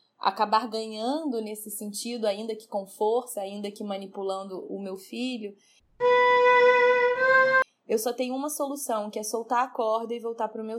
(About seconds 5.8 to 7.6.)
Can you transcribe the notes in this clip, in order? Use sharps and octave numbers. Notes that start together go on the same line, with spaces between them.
B4
C5